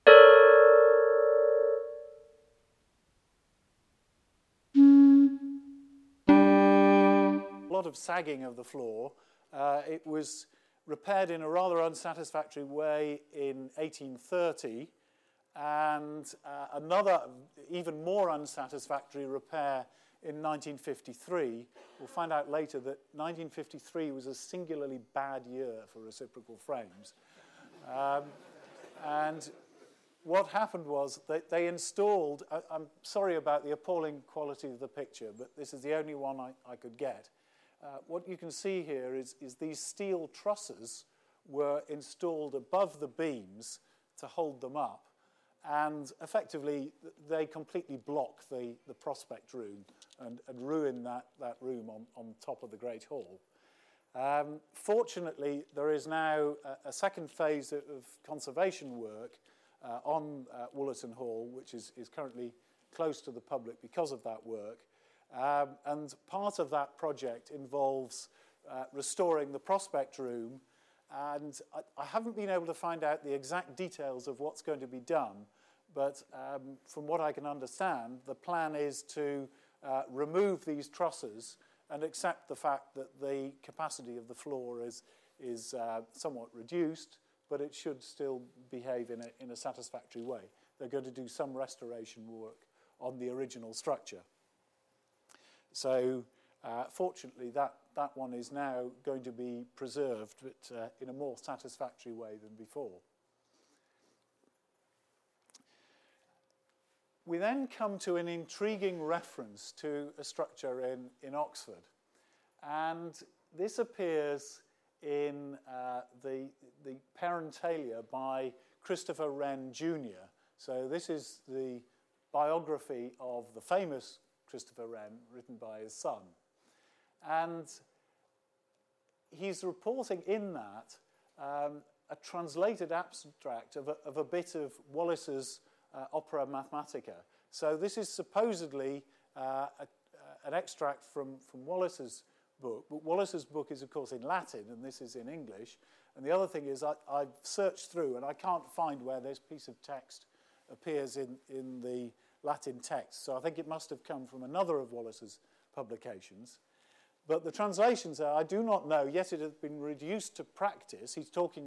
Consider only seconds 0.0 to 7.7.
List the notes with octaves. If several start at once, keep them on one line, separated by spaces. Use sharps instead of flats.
A4 A#4 C#5 D5
C#4
G3 D4